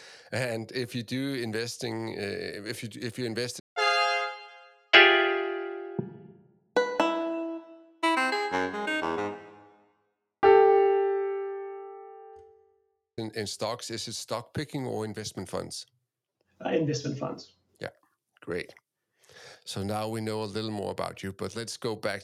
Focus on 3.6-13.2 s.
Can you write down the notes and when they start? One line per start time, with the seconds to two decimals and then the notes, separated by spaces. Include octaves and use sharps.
3.78 G#4 C5 F5
4.93 F4 G4 G#4 D5 E5 F#5
6.76 B4
7.00 E4
8.03 E4
8.17 C4
8.32 G#4
8.52 F#2
8.73 G#3
8.87 D#4
9.02 E2
9.17 G#2
10.43 G4 A4